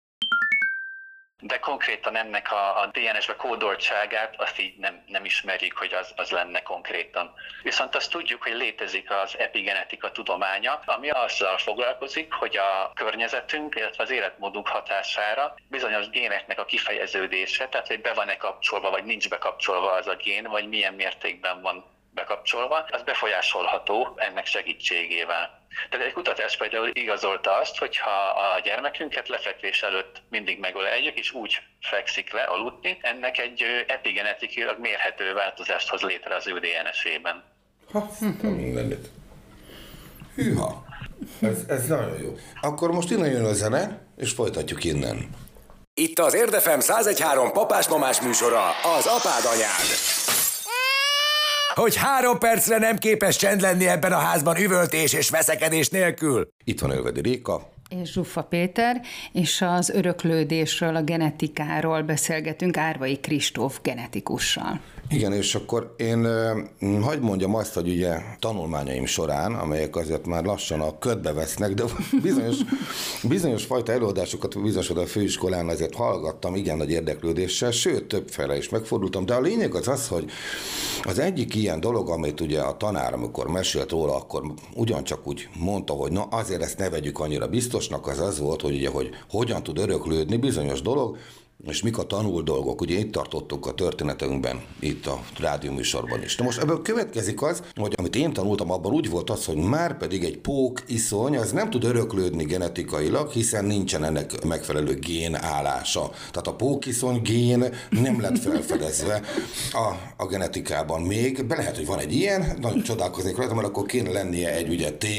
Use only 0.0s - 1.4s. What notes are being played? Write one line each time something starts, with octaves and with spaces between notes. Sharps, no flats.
G7
F6
A6
C#7
G6